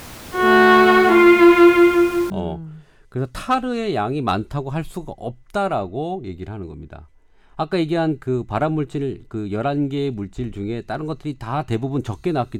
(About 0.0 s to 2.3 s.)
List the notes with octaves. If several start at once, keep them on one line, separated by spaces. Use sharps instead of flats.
A3 F#4
F4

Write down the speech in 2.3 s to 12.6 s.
어. 그래서 타르의 양이 많다고 할 수가 없다라고 얘기를 하는 겁니다. 아까 얘기한 그 발암 물질 그 11개의 물질 중에 다른 것들이 다 대부분 적게 나왔기